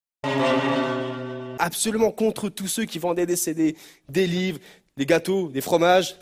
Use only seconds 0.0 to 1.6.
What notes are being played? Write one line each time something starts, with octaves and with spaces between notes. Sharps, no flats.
C3
B2
C3
B2